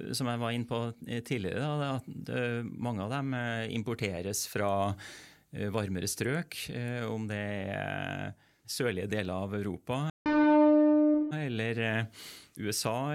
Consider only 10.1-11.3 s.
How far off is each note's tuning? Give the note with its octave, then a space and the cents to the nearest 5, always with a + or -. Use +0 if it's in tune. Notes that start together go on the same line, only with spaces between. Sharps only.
D4 +45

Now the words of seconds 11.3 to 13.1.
eller eh, USA